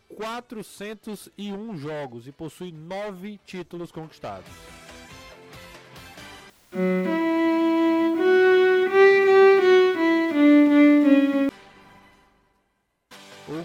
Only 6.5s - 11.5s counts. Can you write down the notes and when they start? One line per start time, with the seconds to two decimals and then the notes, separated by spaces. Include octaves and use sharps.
6.74 F#3
7.10 E4
8.18 F#4
8.90 G4
9.26 G4
9.62 F#4
9.98 E4
10.34 D4
10.70 D4
11.06 C#4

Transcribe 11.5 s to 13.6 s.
O